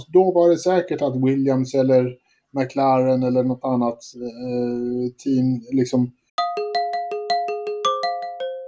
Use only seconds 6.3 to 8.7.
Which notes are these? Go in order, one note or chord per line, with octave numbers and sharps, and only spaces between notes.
F5 D#6
G#4
F5
F5
G#4
F5
G#4
G#4
C5 D6
F5
F5
C5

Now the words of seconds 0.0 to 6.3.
Då var det säkert att Williams eller McLaren eller något annat eh, team liksom,